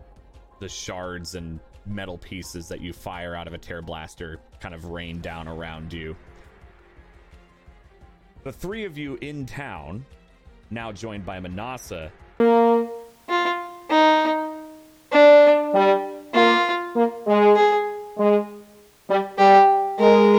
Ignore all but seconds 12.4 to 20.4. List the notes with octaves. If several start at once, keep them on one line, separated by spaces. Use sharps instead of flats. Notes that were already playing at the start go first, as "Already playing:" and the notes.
Already playing: A#3
F4
D#4
D4
G3
A#3 F4
A#3
G#3
G#4
G#3
G3
G3 G4
G#3 A#4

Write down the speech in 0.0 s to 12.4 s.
the shards and metal pieces that you fire out of a tear blaster kind of rain down around you. The three of you in town, now joined by Manasa,